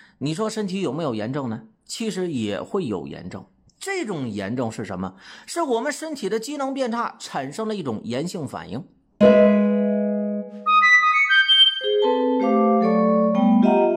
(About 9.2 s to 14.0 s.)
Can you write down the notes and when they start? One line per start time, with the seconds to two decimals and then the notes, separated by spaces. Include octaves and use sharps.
9.21 G#3 B4 E5
10.66 D#6
10.82 B6
11.02 D#6
11.14 C#7
11.29 G6
11.48 G7
11.81 G#4 C5
12.02 C4 A4 B4 A5
12.40 A3 G4 C5 F5 D6
12.80 F#3 A3 A4 C#5 D5 C#6
13.34 G3 A3 B3 G5
13.62 F4 G4 D#5 E5 F#5 A#5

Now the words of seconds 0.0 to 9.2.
你说身体有没有炎症呢？其实也会有炎症。这种炎症是什么？是我们身体的机能变差，产生了一种炎性反应